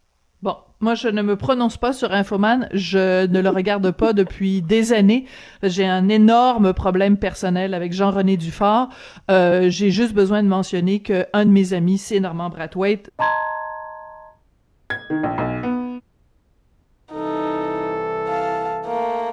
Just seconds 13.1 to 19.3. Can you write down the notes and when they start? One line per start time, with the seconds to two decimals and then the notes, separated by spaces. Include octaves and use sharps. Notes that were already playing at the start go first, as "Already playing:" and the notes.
13.19 D#5 A5 A#5 C6 G#6
14.90 G#6
15.10 D#3
15.23 A#1
15.38 B1
15.63 B3
17.13 C2 E3 D#4 A4
18.28 F5 A5
18.86 A3 A#3